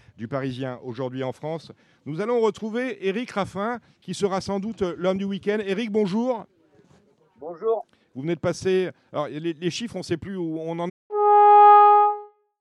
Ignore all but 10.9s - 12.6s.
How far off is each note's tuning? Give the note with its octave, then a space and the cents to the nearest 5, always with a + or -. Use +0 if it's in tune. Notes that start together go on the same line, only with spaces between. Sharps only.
G#4 -5